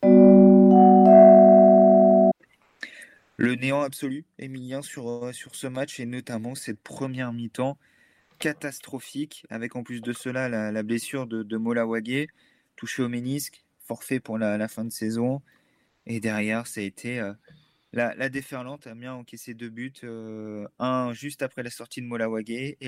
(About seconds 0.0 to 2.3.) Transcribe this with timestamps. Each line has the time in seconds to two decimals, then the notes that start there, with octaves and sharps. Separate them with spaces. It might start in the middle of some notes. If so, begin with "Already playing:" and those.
0.03 G3 B3 F#4 D5
0.71 F#5
1.06 E5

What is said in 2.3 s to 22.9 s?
Le néant absolu, Emilien, sur, euh, sur ce match et notamment cette première mi-temps catastrophique, avec en plus de cela la, blessure de, de Mola Wagé, touché au ménisque, forfait pour la, fin de saison. Et derrière, ça a été euh, la, la, déferlante. Amiens a encaissé deux buts, euh, un juste après la sortie de Mola Wagé et